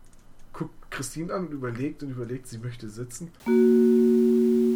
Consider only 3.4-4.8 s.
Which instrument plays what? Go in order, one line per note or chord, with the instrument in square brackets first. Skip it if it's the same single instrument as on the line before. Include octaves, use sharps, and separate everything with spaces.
[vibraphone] A#3 F#4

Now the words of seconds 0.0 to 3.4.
guckt Christine an und überlegt und überlegt, sie möchte sitzen.